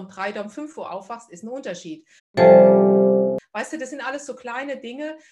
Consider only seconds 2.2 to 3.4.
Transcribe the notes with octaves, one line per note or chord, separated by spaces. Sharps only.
C3 F3 G3 C#4 A4 C5 A5